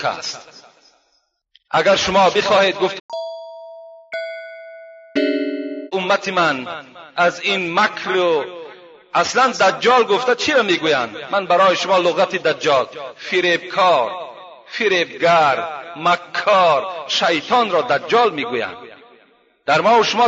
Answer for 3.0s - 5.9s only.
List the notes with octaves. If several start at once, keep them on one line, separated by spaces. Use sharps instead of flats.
E5 A#5
E5 F#6 C7 C#7
C#4 D4 F#4 G#4 D5 D#5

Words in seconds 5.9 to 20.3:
امت من از این مکر و اصلا دجال گفته چی را می‌گویند؟ من برای شما لغت دجال. فریبکار فریبگر مکار شیطان را دجال می‌گویند. در ما و شما